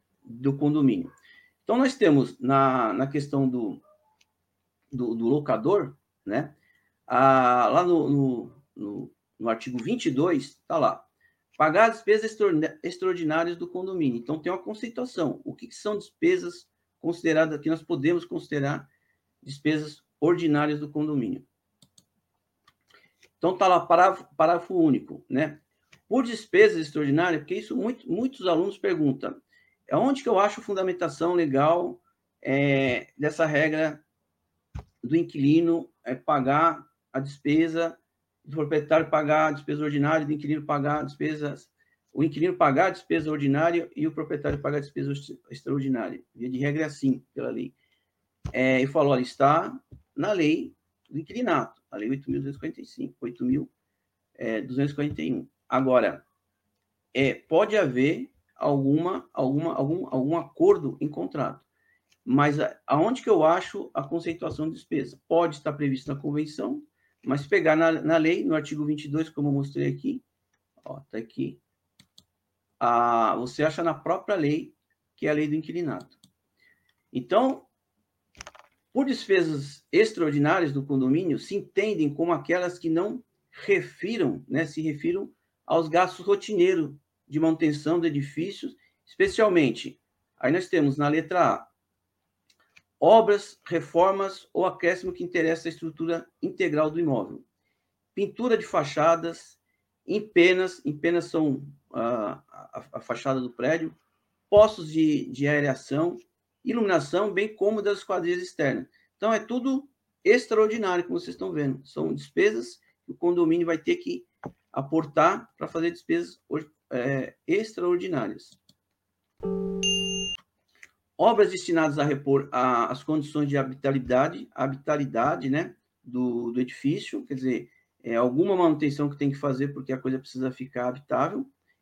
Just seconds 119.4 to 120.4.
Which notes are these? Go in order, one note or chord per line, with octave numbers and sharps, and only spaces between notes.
F#3 G4 A4
F7